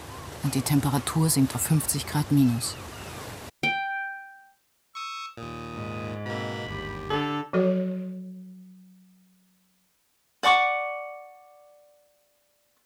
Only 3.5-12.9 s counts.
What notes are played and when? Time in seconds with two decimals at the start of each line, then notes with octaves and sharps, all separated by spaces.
3.63 G5
4.95 C#6 D#6 E6
5.38 D#2 A#2 D#6
5.74 G#2
6.26 B2 A#3 C4 B5
6.66 G1 D#2 G4
7.10 D3 A4
7.53 F3 F#3 F#4 A4 C#5
10.43 D5 F#5 C#6 D6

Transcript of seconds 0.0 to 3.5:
und die Temperatur sinkt auf 50 Grad minus.